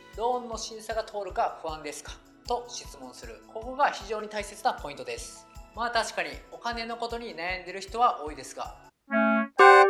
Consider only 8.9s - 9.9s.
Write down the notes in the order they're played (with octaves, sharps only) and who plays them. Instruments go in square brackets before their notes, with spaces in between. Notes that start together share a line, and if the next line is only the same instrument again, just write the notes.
[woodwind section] A3 C#4
[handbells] G4 [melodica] C5 F#5 [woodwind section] D5 G5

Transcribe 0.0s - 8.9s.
ローンの審査が通るか不安ですか？と質問する。ここが非常に大切なポイントです。まあ確かにお金のことに悩んでる人は多いですが